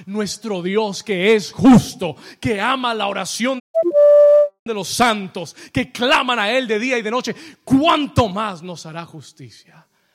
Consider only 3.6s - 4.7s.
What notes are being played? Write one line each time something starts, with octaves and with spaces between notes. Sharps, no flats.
E5
F4
D5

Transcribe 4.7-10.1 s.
de los santos, que claman a Él de día y de noche, cuánto más nos hará justicia.